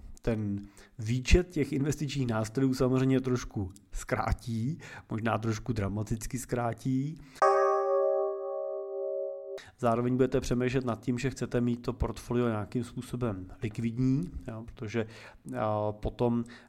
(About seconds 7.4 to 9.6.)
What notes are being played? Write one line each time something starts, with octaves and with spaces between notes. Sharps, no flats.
G4 C#5 D#5